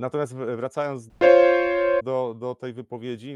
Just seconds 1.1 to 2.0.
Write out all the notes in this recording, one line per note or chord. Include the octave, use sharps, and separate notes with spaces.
F4 C5 C#5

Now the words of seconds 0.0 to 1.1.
natomiast wracając